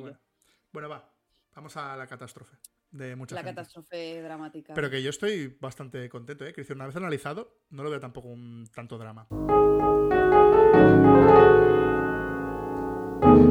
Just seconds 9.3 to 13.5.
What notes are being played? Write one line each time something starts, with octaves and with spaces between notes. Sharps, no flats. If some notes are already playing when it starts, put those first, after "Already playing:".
Already playing: G#1 D#3
G#4
G#4
F#4
G#4
A4
A1 G#2 D#3 F#3 C#4 F#4
G#4
C5
A4
G#4
F#4
E2 C3 D#3 A3 C4 G#4